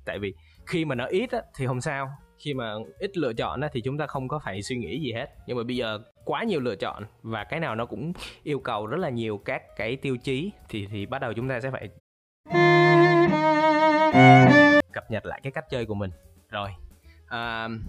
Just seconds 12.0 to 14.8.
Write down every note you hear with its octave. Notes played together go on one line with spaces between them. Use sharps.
D#3 F4
D#4
C3 F#5
D4 D5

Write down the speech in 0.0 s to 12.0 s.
Tại vì khi mà nó ít á, thì không sao. Khi mà ít lựa chọn á, thì chúng ta không có phải suy nghĩ gì hết. Nhưng mà bây giờ quá nhiều lựa chọn và cái nào nó cũng yêu cầu rất là nhiều các cái tiêu chí thì thì bắt đầu chúng ta sẽ phải